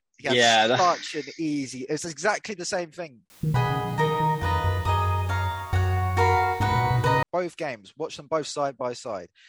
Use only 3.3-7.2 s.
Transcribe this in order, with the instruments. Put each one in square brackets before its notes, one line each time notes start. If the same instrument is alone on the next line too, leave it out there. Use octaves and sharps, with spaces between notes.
[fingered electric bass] D#3
[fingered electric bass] B2 [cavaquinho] G#4 D#5 F#5 B5
[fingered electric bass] C#3
F3
[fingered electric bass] D#3 [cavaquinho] D#4 A#4 D#5 A#5
[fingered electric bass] D#3
[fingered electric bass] F2 [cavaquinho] F4 B4 D#5 A#5
[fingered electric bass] F#2
[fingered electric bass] F#2 [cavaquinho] G#4 D#5 A#5 D#6
[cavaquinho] C#5 F5 A#5
[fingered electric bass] F#2 [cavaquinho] F#4 C#5 F#5
[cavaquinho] F#4 A#4 F5 B5
[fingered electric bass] G#2 [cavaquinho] D#4 F#4 B4
[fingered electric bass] G#2
A#2
B2
[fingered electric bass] C#3 [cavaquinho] B4 D#5 A#5